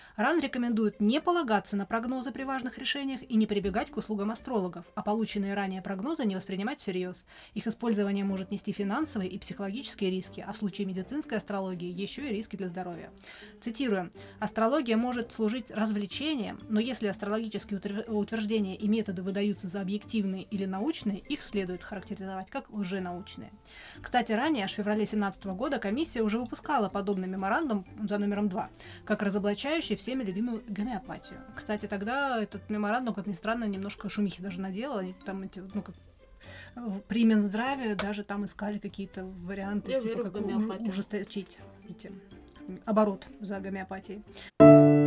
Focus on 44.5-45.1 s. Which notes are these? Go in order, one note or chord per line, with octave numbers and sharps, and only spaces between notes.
D3 E5